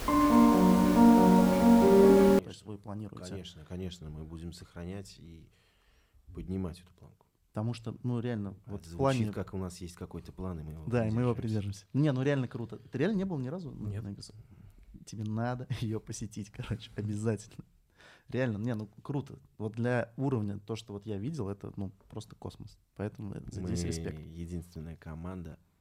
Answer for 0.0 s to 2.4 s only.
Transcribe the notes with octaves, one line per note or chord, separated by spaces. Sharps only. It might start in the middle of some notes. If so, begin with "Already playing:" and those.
D4 C6
A#3
F#3
D4
A#3
F#3
C#4
A#3
G3
C#4